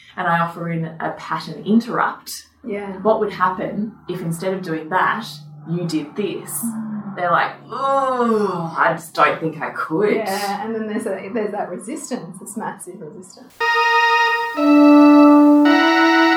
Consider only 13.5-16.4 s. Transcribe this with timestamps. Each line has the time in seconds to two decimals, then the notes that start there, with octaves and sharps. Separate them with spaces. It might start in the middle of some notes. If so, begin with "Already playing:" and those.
13.61 A#4 A#5 D#6
14.57 D4 E5
15.65 E4 F#5 A#5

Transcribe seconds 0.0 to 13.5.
and I offer in a pattern interrupt, Yeah. what would happen if instead of doing that, you did this? Mm. They're like, oh, I just don't think I could. Yeah, and then there's a, there's that resistance, this massive resistance.